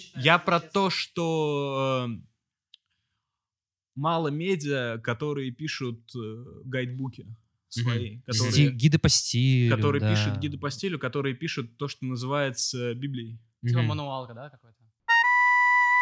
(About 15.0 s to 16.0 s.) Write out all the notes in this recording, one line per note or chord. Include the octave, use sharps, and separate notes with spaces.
A#5
B5